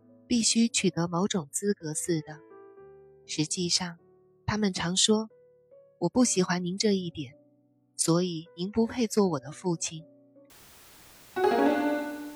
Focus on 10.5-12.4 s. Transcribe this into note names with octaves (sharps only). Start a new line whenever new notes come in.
F#4
G#4
A#3
C#4
D4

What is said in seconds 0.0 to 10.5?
必须取得某种资格似的。实际上，他们常说：“我不喜欢您这一点，所以您不配做我的父亲。”